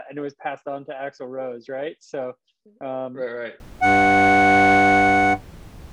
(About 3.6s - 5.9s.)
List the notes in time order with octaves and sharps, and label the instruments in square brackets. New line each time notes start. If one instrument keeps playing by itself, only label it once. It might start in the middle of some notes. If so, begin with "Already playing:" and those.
[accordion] G2 F#5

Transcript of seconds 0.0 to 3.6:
and it was passed on to Axl Rose, right? So, um, Right, right.